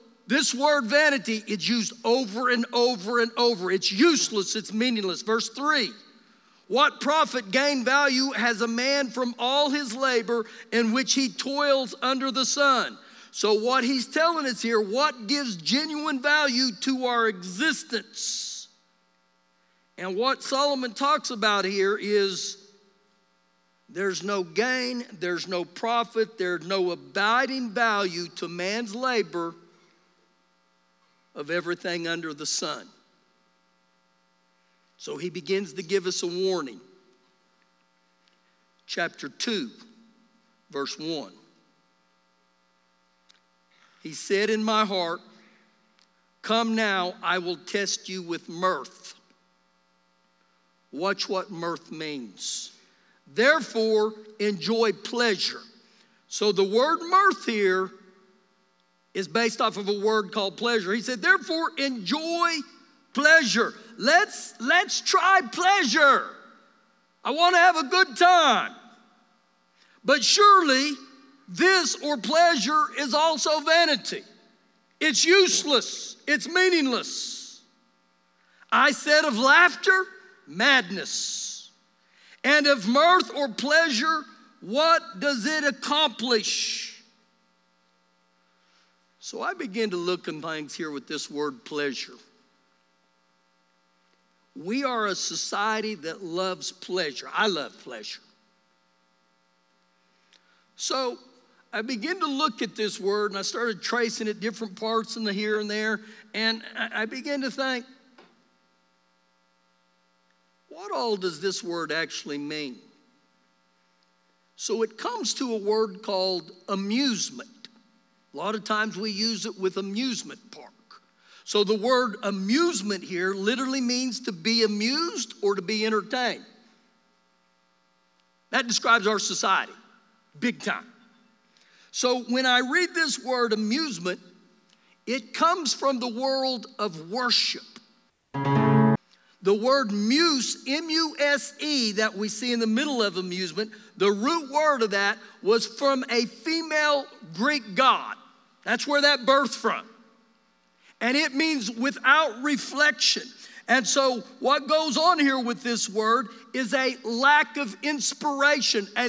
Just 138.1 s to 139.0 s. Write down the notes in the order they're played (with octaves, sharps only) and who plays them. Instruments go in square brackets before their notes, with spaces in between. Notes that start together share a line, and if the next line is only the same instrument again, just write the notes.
[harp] C#3
C#3
A2